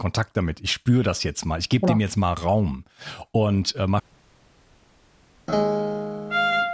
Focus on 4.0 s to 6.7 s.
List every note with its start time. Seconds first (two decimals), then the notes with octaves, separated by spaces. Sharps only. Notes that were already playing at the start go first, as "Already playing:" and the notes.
5.48 D#2 G#3
6.32 F5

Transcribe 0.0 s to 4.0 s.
Kontakt damit, ich spüre das jetzt mal, ich gebe ja. dem jetzt mal Raum und äh, mal